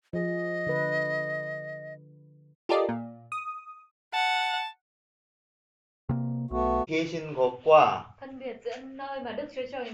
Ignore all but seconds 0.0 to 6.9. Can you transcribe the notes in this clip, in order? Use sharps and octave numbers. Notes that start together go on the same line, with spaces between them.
F3 G#4 D#5
D3 B4
F4 G4 A4 A#4 D5 D#5
A#2
D#6
F#5 A5
C3 A#3
B1 A3 B3 F#4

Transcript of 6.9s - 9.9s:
계신 것과 Phân biệt giữa nơi mà Đức Chúa Trời